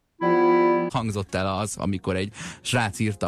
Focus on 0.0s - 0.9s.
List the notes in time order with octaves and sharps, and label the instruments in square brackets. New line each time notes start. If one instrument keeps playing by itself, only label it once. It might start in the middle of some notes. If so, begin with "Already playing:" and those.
[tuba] F3 [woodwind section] G3 B3 E4